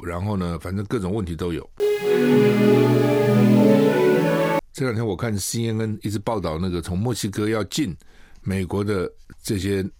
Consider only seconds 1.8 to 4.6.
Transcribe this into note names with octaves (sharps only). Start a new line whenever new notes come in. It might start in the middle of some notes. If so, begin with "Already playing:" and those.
Already playing: G#4
D3 F#3 B3
B2 G#3 D4 G#4
B2 A3 D4 G#4
D3 A3 D4
B2 G#3 B3 D4
D3 G#3 C#4 A4
D3 F#3 A3 B4
E3 A3 D4 C#5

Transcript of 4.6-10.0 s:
这两天我看 CNN 一直报道那个从墨西哥要进。美国的这些